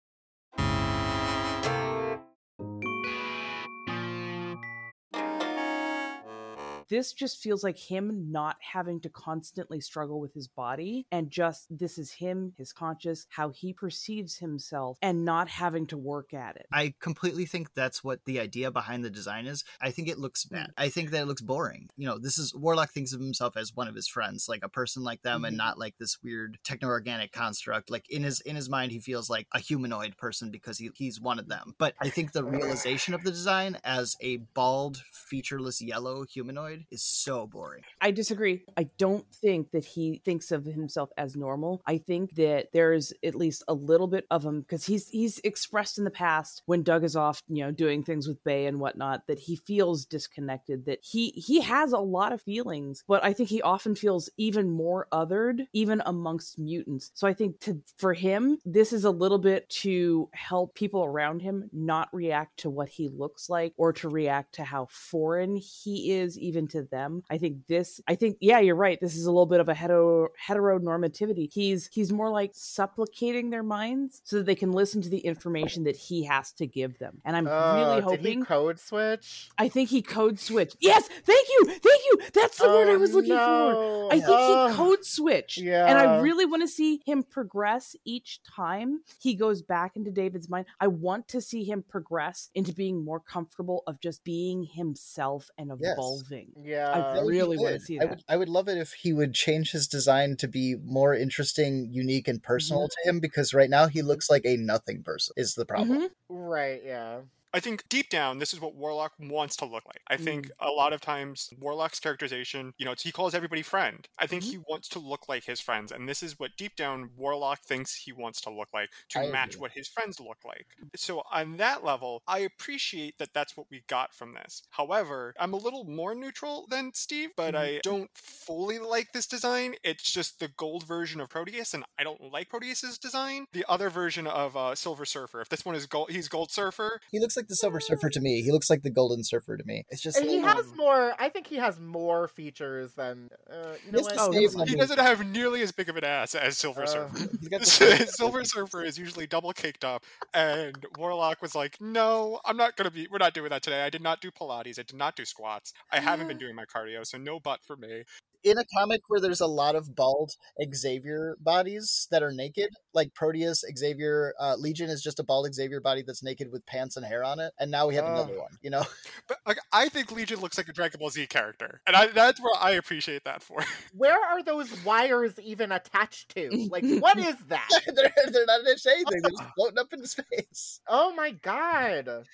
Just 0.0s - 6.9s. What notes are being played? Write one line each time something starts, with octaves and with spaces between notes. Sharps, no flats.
G1 D2 A2 C#3 C4 E4
C3 A3 A#3
G#2 D#4
G#3 A#3 F#4 C#6 D7
G#4 B4
A#2 F3 G#5 D#6
B6
C#3 G3 G#3 A#3 D#4
F#3 A#3 F4
C#4
A2
D2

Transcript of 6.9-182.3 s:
This just feels like him not having to constantly struggle with his body, and just this is him, his conscious, how he perceives himself, and not having to work at it. I completely think that's what the idea behind the design is. I think it looks bad. I think that it looks boring. You know, this is Warlock thinks of himself as one of his friends, like a person like them, and Mhm. not like this weird techno organic construct. Like in his in his mind, he feels like a humanoid person because he, he's one of them. But I think the realization of the design as a bald, featureless yellow humanoid is so boring. I disagree. I don't think that he thinks of himself as normal. I think that there's at least a little bit of him because he's he's expressed in the past when Doug is off, you know, doing things with Bei and whatnot, that he feels disconnected. That he he has a lot of feelings, but I think he often feels even more othered, even amongst mutants. So I think to for him, this is a little bit to help people around him not react to what he looks like or to react to how foreign he is even to them. I think this I think yeah, you're right. This is a little bit of a hetero heteronormativity. He's he's more like supplicating their minds so that they can listen to the information that he has to give them. And I'm Oh, really did he hoping code switch? I think he code switched. Yes, thank you, thank you. That's the word I Oh, was looking for. I think Oh. he code switched. Yeah, and I really want to see him progress each time he goes back into David's mind. I want to see him progress into being more comfortable of just being himself and Yes. evolving. Yeah. I That would be really want to good. see I that. would, I would love it if he would change his design to be more interesting, unique, and personal Mm-hmm. to him because right now he looks like a nothing person, is the problem. Mhm. Right, yeah. I think deep down, this is what Warlock wants to look like. I think mm. a lot of times Warlock's characterization, you know, he calls everybody friend. I think mm-hmm. he wants to look like his friends, and this is what deep down Warlock thinks he wants to look like to I match agree. what his friends look like. So on that level, I appreciate that that's what we got from this. However, I'm a little more neutral than Steve, but mm-hmm. I don't fully like this design. It's just the gold version of Proteus, and I don't like Proteus's design. The other version of uh, Silver Surfer. If this one is gold, he's Gold Surfer. He looks like the Silver Surfer to me. He looks like the Golden Surfer to me. It's just And he like, has more. I think he has more features than. Uh, you know what? the Oh, same. He doesn't have nearly as big of an ass as Silver Uh, Surfer. he's got the same- Silver Surfer is usually double caked up, and Warlock was like, "No, I'm not gonna be. We're not doing that today. I did not do Pilates. I did not do squats. I haven't been doing my cardio, so no butt for me." In a comic where there's a lot of bald Xavier bodies that are naked, like Proteus, Xavier, uh, Legion is just a bald Xavier body that's naked with pants and hair on it, and now we have Oh. another one. You know, But like, I think Legion looks like a Dragon Ball Z character, and I, that's where I appreciate that for. Where are those wires even attached to? Like, what is that? they're, they're not attached to anything; they're just floating up into space. Oh my god.